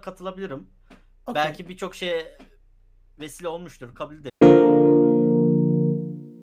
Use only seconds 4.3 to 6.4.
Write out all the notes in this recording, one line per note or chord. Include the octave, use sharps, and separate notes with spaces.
D3 F3 A#3 A#4